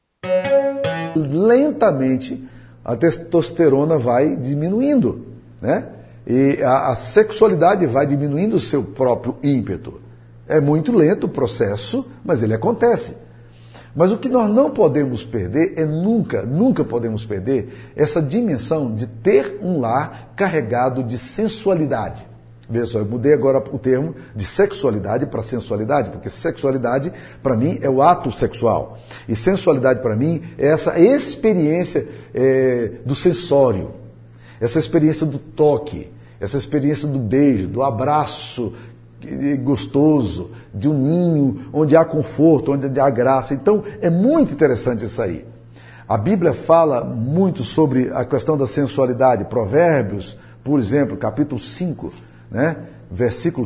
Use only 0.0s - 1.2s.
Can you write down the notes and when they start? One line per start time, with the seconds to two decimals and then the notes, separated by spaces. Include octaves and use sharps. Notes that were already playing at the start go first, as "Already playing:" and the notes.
0.24 F#3
0.44 C#4
0.84 E3